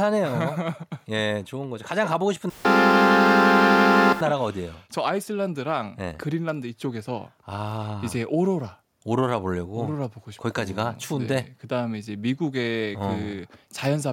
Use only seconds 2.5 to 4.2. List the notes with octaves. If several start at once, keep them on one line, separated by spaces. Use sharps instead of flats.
G3 G#3 C4 F4 A4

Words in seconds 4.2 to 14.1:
나라가 어디예요? 저 아이슬란드랑 네. 그린란드 이쪽에서 아, 이제 오로라, 오로라 보려고. 오로라 보고 싶어요. 거기까지 가? 추운데? 그 다음에 이제 미국의 어. 그 자연사